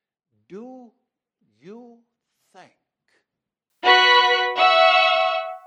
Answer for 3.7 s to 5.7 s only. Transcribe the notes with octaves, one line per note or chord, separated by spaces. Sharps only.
F#4 B4 B5 C#6 F#6 B6
E5 F#5 C#6 E6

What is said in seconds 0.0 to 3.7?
Do you think